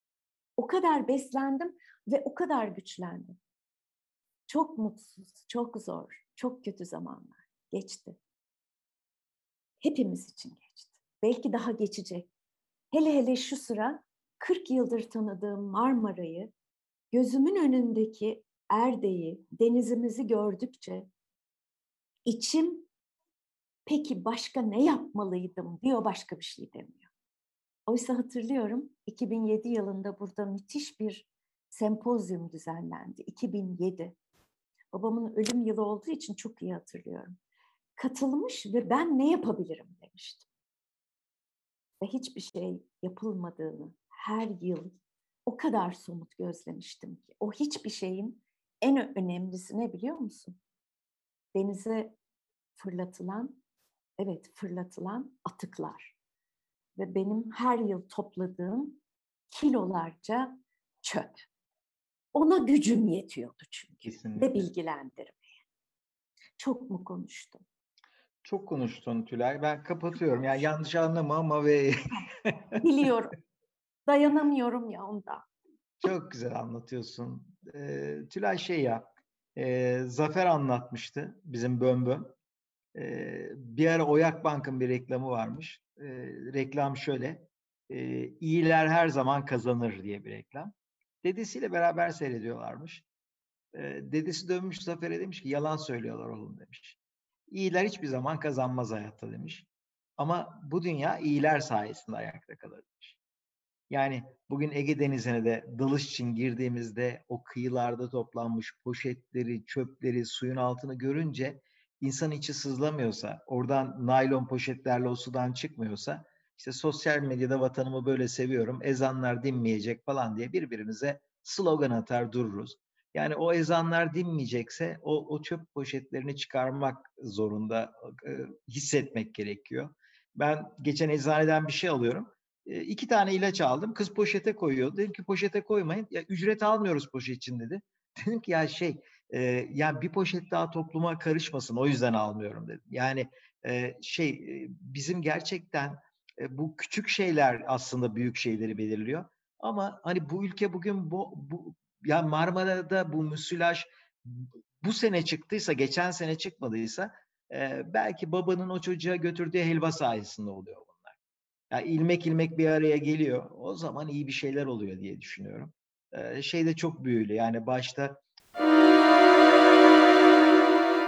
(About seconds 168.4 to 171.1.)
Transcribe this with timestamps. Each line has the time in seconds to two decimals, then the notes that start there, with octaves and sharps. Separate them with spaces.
168.58 D#4 E4 F#4 B4 D5 F5